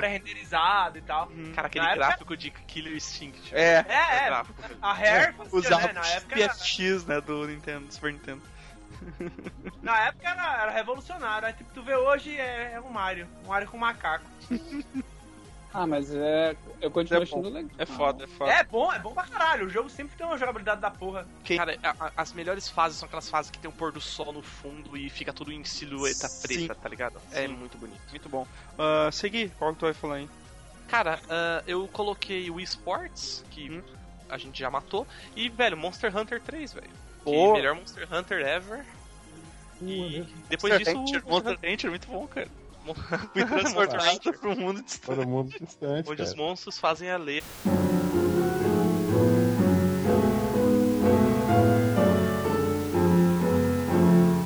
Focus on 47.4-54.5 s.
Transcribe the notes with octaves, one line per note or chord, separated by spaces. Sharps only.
F2 D3 F#3
F2 C#3 G#3 F4
F#4
G#2 F3 A3 G#4
A2 F3 B3
F#2 C#3 F#3
C#2 B2 A3 G#4
G#2 G#3 B3
C#2 B2 A3
A2 G#3 B3 F5
F#2 C#3 F#3 A3 D5
F#2 D3 G#3 A4
F2 F3 G#3
F#2 C#3 G#3 B3
F2 C#3 F3 A3